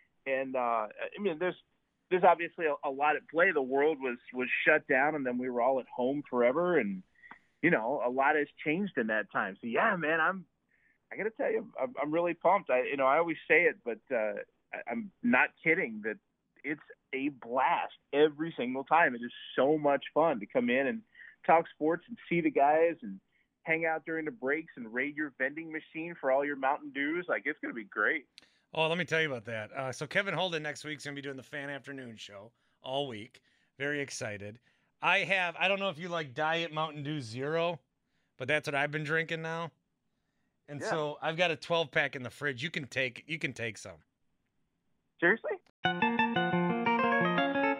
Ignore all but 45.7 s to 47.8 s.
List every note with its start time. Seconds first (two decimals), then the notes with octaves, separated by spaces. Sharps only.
45.85 F3 F#5
46.02 A#3 A5
46.19 A#3 A5
46.36 F3 F#5
46.53 F3
46.70 A#3
46.86 A#3 A#4
46.99 A#3 C5
47.12 C#5
47.21 F3 D#5
47.38 C#4 F5
47.55 C#4
47.63 A4